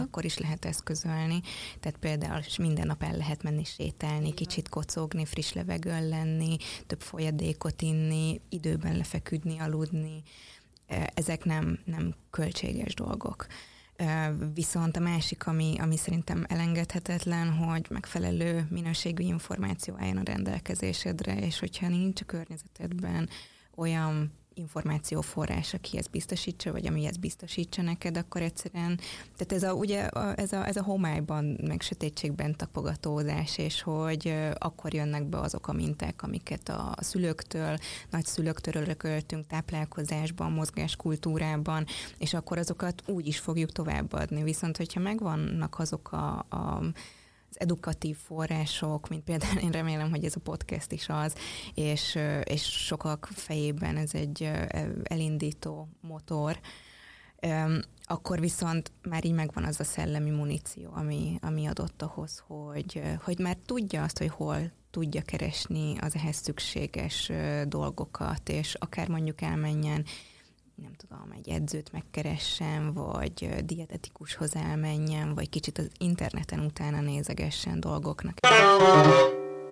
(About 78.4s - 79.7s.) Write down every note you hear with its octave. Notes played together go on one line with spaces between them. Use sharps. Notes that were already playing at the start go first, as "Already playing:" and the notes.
B3
A3
G3
F#3
D3
D3
C3